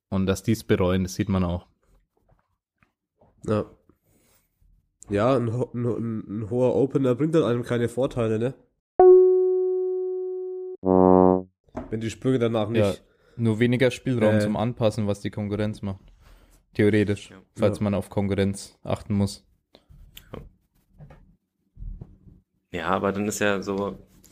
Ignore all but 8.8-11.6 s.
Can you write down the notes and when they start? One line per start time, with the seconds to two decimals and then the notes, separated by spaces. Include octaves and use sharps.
8.99 F#4
10.86 F#2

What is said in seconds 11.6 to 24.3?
Wenn die Sprünge danach nicht. Ja, nur weniger Spielraum äh, zum Anpassen, was die Konkurrenz macht. Theoretisch, ja. falls ja. man auf Konkurrenz achten muss. Ja, aber dann ist ja so,